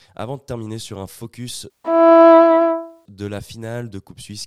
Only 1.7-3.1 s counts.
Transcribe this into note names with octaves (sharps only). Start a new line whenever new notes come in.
E4